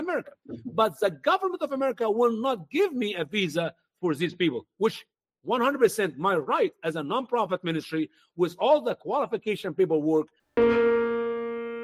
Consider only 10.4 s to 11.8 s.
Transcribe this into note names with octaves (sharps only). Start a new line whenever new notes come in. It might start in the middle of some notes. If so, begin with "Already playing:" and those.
A#3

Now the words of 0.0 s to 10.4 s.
America. But the government of America will not give me a visa for these people, which 100% my right as a nonprofit ministry with all the qualification paperwork